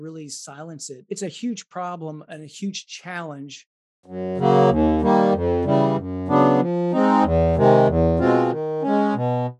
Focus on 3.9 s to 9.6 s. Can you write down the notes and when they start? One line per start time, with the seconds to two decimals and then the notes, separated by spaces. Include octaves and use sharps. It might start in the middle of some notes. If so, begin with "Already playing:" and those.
4.06 F#2
4.38 C#3 F#3 A#3
4.69 D#2
5.01 D#3 G3 A#3
5.33 F2
5.65 C#3 E3 G3
5.97 F#2
6.28 C#3 F#3 B3 D4
6.60 F3
6.92 G#3 C4 D#4
7.23 E2
7.56 C3 D#3 G#3
7.87 E2
8.19 B2 G#3 C4 F4
8.51 D#3
8.82 G#3 C#4
9.15 B2